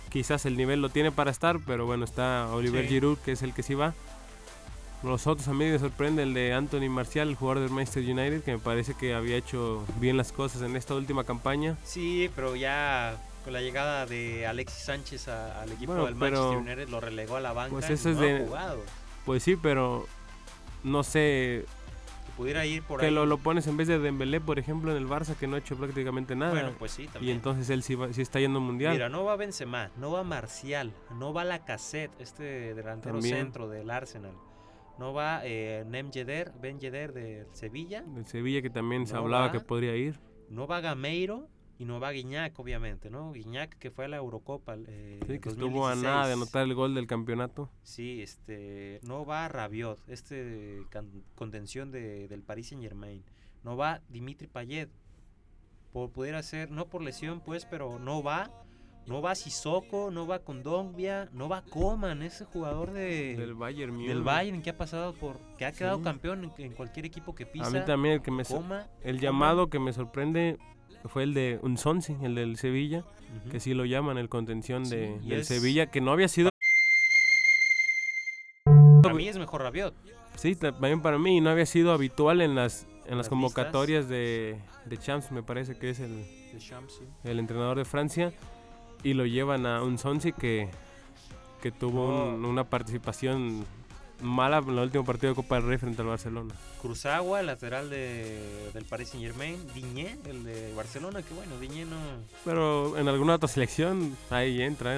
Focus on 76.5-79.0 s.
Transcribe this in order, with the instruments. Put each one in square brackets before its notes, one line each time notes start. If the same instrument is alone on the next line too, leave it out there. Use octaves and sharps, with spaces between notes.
[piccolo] C7
[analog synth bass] D3